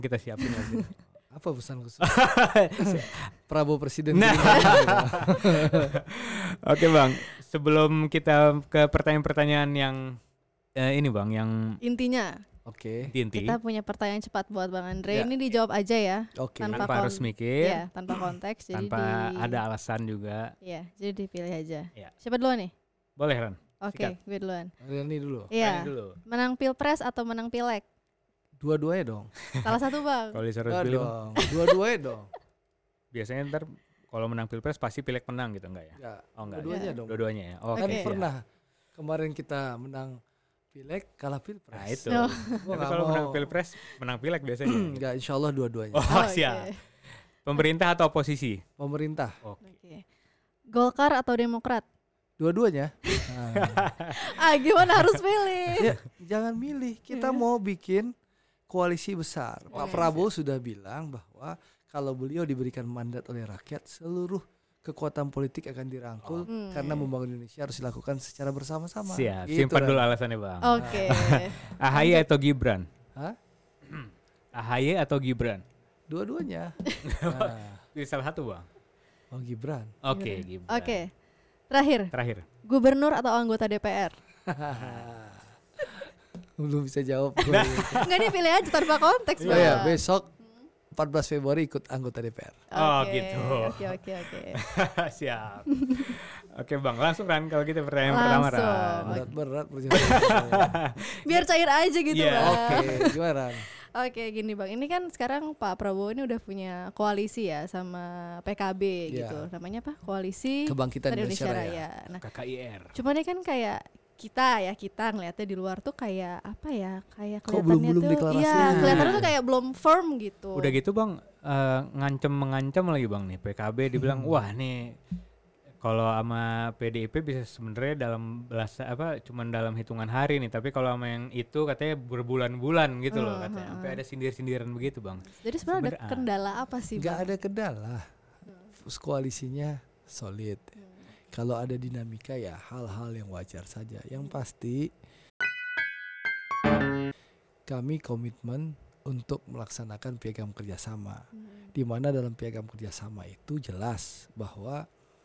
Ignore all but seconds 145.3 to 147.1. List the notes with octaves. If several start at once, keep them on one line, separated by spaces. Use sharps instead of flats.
F#6 B6 D#7
G6 G#6 B6 C#7
G6 C7
C#6
D2 G#2 A3 D5
C#3 A6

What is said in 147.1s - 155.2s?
kami komitmen untuk melaksanakan piagam kerjasama. Hmm. Di mana dalam piagam kerjasama itu jelas bahwa